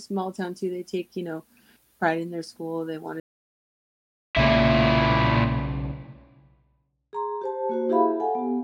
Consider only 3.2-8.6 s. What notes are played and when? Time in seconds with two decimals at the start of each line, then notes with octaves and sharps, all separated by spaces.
4.37 B1 A#2 C#3 E4
7.13 G#4 A#5 C6
7.41 G4 C5 A5
7.69 A#3 F#4 C5
7.89 E4 G4 G#4 E5 F5 B5
8.20 A4 F#5 G#5
8.35 B3 G4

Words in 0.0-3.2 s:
small town too. They take you know pride in their school. They want